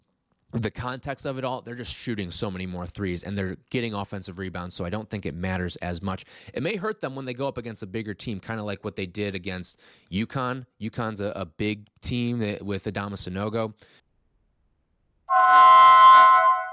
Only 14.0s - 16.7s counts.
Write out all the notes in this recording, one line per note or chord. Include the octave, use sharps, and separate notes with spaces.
E5 F#5 C6